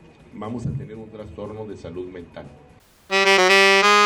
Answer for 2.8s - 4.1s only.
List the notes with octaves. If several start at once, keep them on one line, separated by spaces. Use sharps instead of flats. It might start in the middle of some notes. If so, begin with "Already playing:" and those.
G3
G3
F#3
G3
G#3